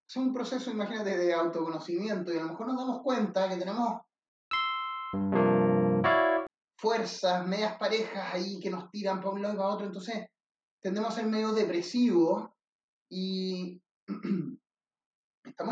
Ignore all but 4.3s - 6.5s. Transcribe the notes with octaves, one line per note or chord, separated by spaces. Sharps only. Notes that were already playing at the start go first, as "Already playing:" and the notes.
C6 E6
G2
G2 C3 F3 A#3
E4 F#4 C#5 D5 F5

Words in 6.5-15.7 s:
fuerzas, medias parejas ahí que nos tiran para un lado y para otro, entonces tendemos a ser medio depresivos y estamos